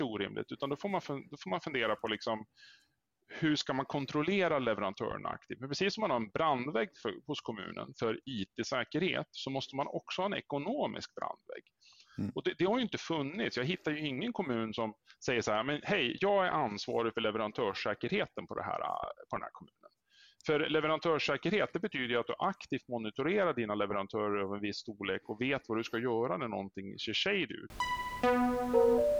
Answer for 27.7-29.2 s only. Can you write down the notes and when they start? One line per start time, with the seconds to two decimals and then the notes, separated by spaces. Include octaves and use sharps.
27.80 B5
28.23 B3
28.73 A#4 C5 A#5
28.98 D5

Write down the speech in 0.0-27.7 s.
är orimligt, utan då får man, då får man fundera på liksom, hur ska man kontrollera leverantörerna aktivt? Men precis som man har en brandvägg för, hos kommunen för IT-säkerhet så måste man också ha en ekonomisk brandvägg. Mm. Och det, det, har ju inte funnits. Jag hittar ju ingen kommun som säger så här, men hej, jag är ansvarig för leverantörssäkerheten på, det här, ah, på den här kommunen. För leverantörssäkerhet det betyder ju att du aktivt monitorerar dina leverantörer av en viss storlek och vet vad du ska göra när någonting ser shady ut.